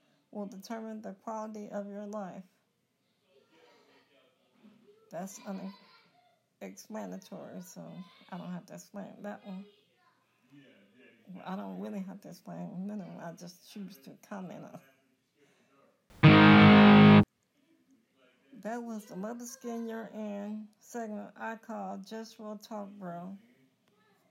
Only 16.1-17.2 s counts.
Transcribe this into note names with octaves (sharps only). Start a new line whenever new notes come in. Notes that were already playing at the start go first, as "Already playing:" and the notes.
G#2 D#3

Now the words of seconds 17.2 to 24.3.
That was the Love the Skin You're In segment I call Just Real Talk Bro.